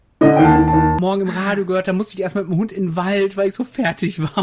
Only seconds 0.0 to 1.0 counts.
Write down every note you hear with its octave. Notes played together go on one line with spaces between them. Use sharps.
D3 D#5
D#2 G5
A5
D#2
A5
D#2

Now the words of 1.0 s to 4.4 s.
Morgen im Radio gehört, da musste ich erst mit dem Hund in den Wald, weil ich so fertig war.